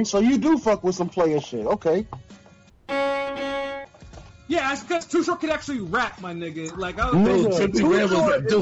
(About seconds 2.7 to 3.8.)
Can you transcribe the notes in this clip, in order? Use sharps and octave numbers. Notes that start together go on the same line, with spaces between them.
C#4
C#4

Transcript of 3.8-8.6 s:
yeah, it's because Too Short could actually rap, my nigga. Like, I Nigga, was Trippie Too Red was Short a is dude.